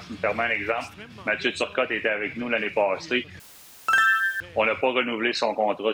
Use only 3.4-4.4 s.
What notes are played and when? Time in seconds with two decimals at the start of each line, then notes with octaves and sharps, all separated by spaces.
3.88 E6
3.93 G6
3.98 A6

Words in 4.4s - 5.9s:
On n'a pas renouvelé son contrat.